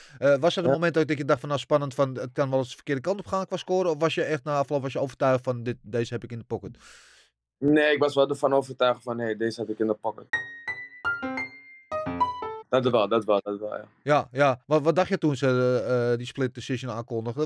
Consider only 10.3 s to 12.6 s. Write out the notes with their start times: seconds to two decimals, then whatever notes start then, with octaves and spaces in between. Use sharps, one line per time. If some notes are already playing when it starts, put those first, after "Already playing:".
10.33 A#6
10.68 B6
11.05 F6
11.22 C4
11.37 C7
11.92 D#5
12.06 F2
12.20 B5
12.42 A4